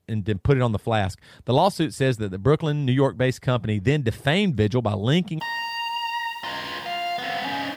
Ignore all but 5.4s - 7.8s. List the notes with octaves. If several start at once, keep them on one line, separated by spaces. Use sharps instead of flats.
A#5
F4 B4
F5
B3 C4
C#4 D#4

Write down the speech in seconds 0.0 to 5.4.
and then put it on the flask. The lawsuit says that the Brooklyn, New York based company then defamed Vigil by linking